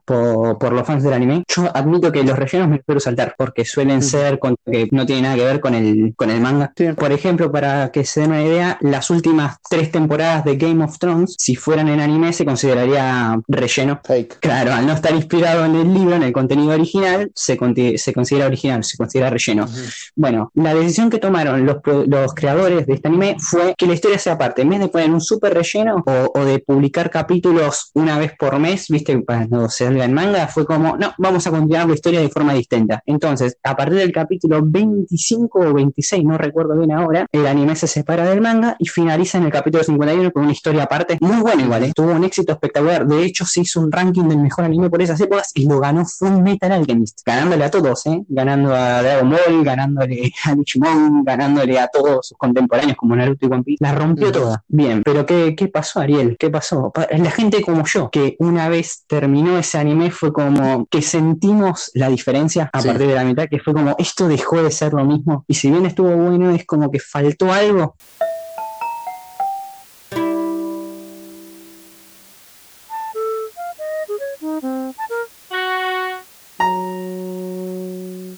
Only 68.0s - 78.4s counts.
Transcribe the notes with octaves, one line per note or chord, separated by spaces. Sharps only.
E5
A5
A#5
F#5
G5
G3 E4
A5
A4
F5
D#5
G#4
C#5
D#4
C4
A5
A#4
F#4
F#3 A#5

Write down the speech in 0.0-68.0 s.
por, por los fans del anime. Yo admito que los rellenos me suelo saltar, porque suelen ser con, que no tiene nada que ver con el, con el manga. Sí. Por ejemplo, para que se den una idea, las últimas tres temporadas de Game of Thrones, si fueran en anime, se consideraría relleno. Fake. Claro, al no estar inspirado en el libro, en el contenido original, se, se considera original, se considera relleno. Bueno, la decisión que tomaron los, los creadores de este anime fue que la historia sea aparte. En vez de poner un super relleno o, de publicar capítulos una vez por mes, viste, cuando salga en manga, fue como, no, vamos a continuar la historia de forma distinta. Entonces, a partir del capítulo 25 o 26, no recuerdo bien ahora, el anime se separa del manga y finaliza en el capítulo 51 con una historia aparte. Muy buena igual, ¿eh? tuvo un éxito espectacular. De hecho, se hizo un ranking del mejor anime por esas épocas y lo ganó Full Metal Alchemist, ganándole a todos, ¿eh? ganando a Dragon Ball, ganándole de Digimon ganándole a todos sus contemporáneos como Naruto y One Piece, la rompió toda. Bien, pero ¿qué, ¿qué pasó, Ariel? ¿Qué pasó? La gente como yo, que una vez terminó ese anime, fue como que sentimos la diferencia a partir de la mitad, que fue como esto dejó de ser lo mismo. Y si bien estuvo bueno, es como que faltó algo.